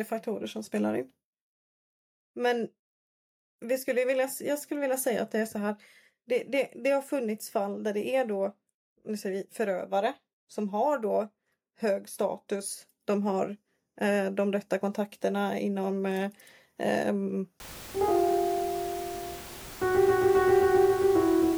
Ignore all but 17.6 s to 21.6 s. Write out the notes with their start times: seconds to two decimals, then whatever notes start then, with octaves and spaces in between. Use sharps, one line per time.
17.94 G4
18.01 G#4
18.08 F4 G4
19.81 F#4
19.95 G4
20.08 F#4
20.21 G4
20.35 F#4
20.48 G4
20.61 F#4
20.75 G4
20.88 F#4
21.01 G4
21.15 E4 F#4
21.42 E4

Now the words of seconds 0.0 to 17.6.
faktorer som spelar in. Men vi skulle vilja, jag skulle vilja säga att det är så här. Det, det, det har funnits fall där det är då nu säger vi, förövare som har då hög status. De har eh, de rätta kontakterna inom eh, eh,